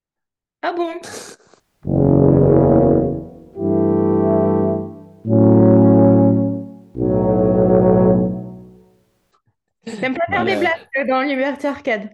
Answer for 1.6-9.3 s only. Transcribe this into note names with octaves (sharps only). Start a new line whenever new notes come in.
F#1 E2 C#3
G2 E3 A3 E4 G4
A2 F#3 C#4
B1 A2 F#3